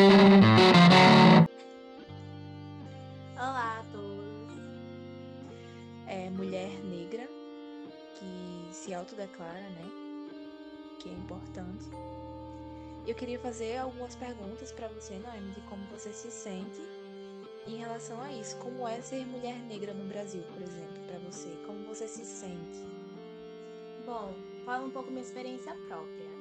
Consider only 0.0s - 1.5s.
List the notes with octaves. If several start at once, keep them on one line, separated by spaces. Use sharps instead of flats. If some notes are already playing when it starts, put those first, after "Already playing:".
Already playing: G3 G4
G#3
G#3
A2
F#3 A3 F#4
D3 F3 F4
D3 F#3 F#4
A3
E3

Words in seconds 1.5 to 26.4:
Olá a todos. É mulher negra que se autodeclara, né? Que é importante. Eu queria fazer algumas perguntas para você, Noemi, de como você se sente em relação a isso. Como é ser mulher negra no Brasil, por exemplo, para você? Como você se sente? Bom, falo um pouco minha experiência própria.